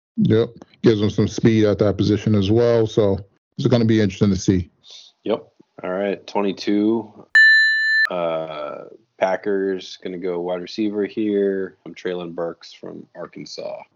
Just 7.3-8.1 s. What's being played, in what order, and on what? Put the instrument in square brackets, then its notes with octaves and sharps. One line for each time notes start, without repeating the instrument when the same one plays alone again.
[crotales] A6